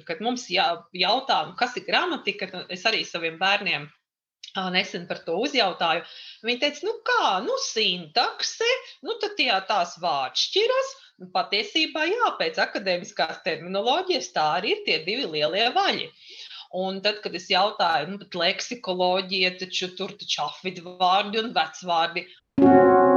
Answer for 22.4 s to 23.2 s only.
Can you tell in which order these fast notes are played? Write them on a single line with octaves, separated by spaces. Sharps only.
C#4 F#4 C4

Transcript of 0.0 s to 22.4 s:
Kad mums jā, jautā, nu, kas ir gramatika, es arī saviem bērniem nesen par to uzjautāju. Viņi teica, nu kā, nu sintakse, nu tad jā, tās vārdšķiras. Nu, patiesībā, jā, pēc akadēmiskās terminoloģijas tā arī ir tie divi lielie vaļi. Un tad, kad es jautāju, nu, leksikoloģija, taču tur taču apvidu vārdi un vecvārdi,